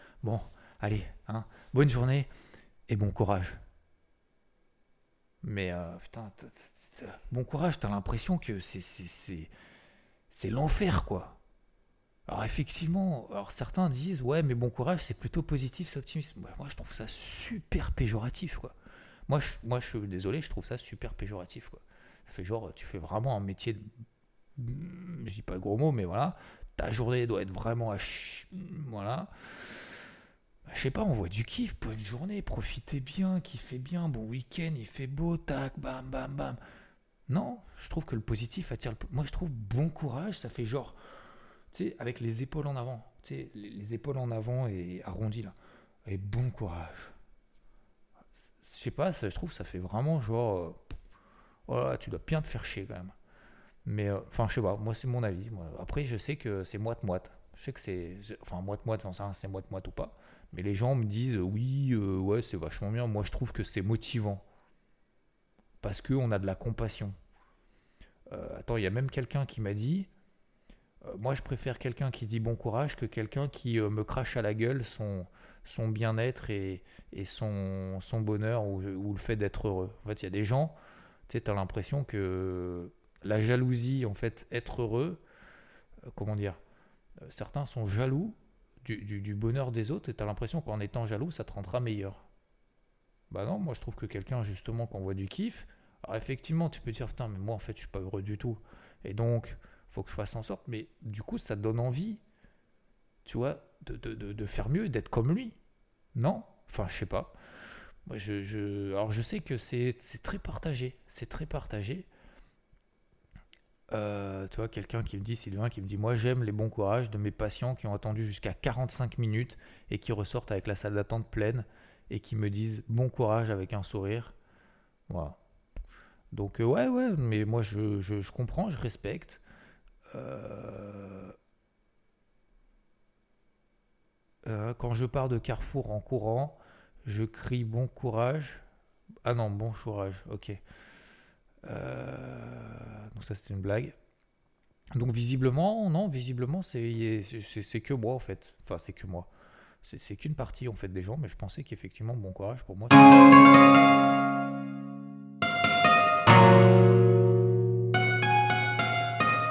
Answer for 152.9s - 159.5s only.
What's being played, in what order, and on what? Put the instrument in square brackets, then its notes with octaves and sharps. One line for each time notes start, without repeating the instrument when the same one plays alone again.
[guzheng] C#3 G#3 G#5
C5
C#5
F5
D#5
F5
F5
F5
D#5
A#2 F#3
F#5
G#5
F#5
F5
D#5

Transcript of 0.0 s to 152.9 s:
bon allez hein, bonne journée et bon courage. Mais euh, putain bon courage t'as l'impression que c'est c'est l'enfer quoi alors effectivement, certains disent ouais mais bon courage c'est plutôt positif, c'est optimiste. Moi je trouve ça super péjoratif quoi. Moi je, moi je suis désolé, je trouve ça super péjoratif quoi. Ça fait genre tu fais vraiment un métier de... je dis pas le gros mot mais voilà, ta journée doit être vraiment à voilà. Bah, je sais pas, on voit du kiff pour une journée, profitez bien, kiffez bien, bon week-end, il fait beau, tac, bam, bam, bam. Non, je trouve que le positif attire le... Moi, je trouve bon courage, ça fait genre, tu sais, avec les épaules en avant, tu sais, les, épaules en avant et arrondies là. Et bon courage. Je sais pas, je trouve ça fait vraiment genre, euh, tu dois bien te faire chier quand même. Mais, euh, enfin, je sais pas, moi, c'est mon avis. Après, je sais que c'est moite-moite. Je sais que c'est, enfin, moite-moite, j'en c'est moite-moite ou pas. Mais les gens me disent, oui, euh, ouais, c'est vachement bien. Moi, je trouve que c'est motivant parce qu'on a de la compassion. Attends, il y a même quelqu'un qui m'a dit, moi je préfère quelqu'un qui dit bon courage que quelqu'un qui euh, me crache à la gueule son, son bien-être et, son, bonheur ou, le fait d'être heureux. En fait, il y a des gens, tu sais, as l'impression que la jalousie, en fait, être heureux, comment dire, certains sont jaloux du, du bonheur des autres et tu as l'impression qu'en étant jaloux, ça te rendra meilleur. Bah non, moi je trouve que quelqu'un justement qu'on voit du kiff, alors effectivement tu peux dire putain mais moi en fait je suis pas heureux du tout. Et donc faut que je fasse en sorte, mais du coup ça donne envie, tu vois, de, de, de, faire mieux, d'être comme lui. Non? Enfin je sais pas. Alors je sais que c'est très partagé, c'est très partagé. Euh, tu vois, quelqu'un qui me dit, Sylvain, qui me dit, moi j'aime les bons courages de mes patients qui ont attendu jusqu'à 45 minutes et qui ressortent avec la salle d'attente pleine et qui me disent bon courage avec un sourire. Voilà. Donc euh, ouais, ouais, mais moi je, je, comprends, je respecte. Euh, euh, quand je pars de Carrefour en courant, je crie bon courage. Ah non, bon courage, ok. donc ça c'était une blague. Donc visiblement, non, visiblement c'est que moi en fait. Enfin c'est que moi c'est qu'une partie en fait des gens, mais je pensais qu'effectivement bon courage pour moi